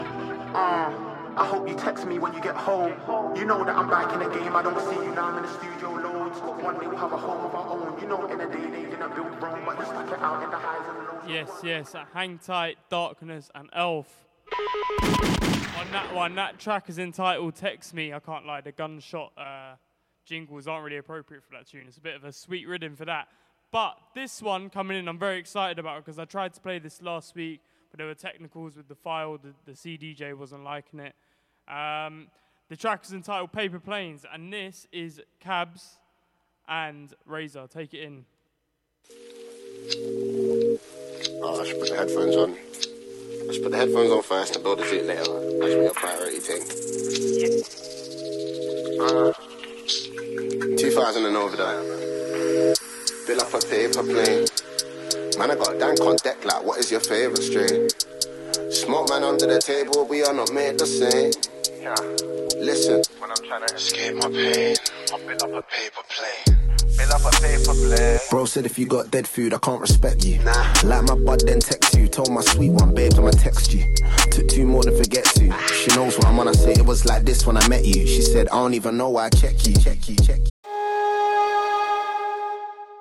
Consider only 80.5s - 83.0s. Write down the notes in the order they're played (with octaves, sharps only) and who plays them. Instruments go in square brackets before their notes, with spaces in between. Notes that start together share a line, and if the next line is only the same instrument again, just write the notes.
[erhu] G#4